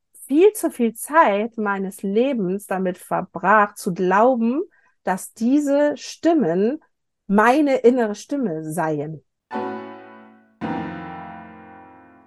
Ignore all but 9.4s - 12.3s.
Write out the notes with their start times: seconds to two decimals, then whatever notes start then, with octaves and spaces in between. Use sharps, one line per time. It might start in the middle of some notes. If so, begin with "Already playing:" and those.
9.51 A2 C#4 F#4 B4 F#5 A5
10.61 F2 A2 D#3 E3 A#3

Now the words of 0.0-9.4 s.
viel zu viel Zeit meines Lebens damit verbracht zu glauben, dass diese Stimmen meine innere Stimme seien.